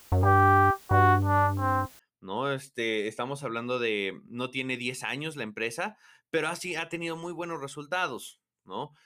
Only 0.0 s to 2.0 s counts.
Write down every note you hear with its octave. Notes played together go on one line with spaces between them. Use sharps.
F#2
G2 G4
G2 F#4
D4
C4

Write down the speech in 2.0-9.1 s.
¿no? Este, estamos hablando de, no tiene 10 años la empresa, pero así ha tenido muy buenos resultados, ¿no?